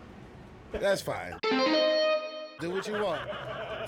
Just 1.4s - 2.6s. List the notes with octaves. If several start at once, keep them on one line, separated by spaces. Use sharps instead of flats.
A4
C4
C5
D#4
D#5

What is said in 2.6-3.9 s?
Do what you want.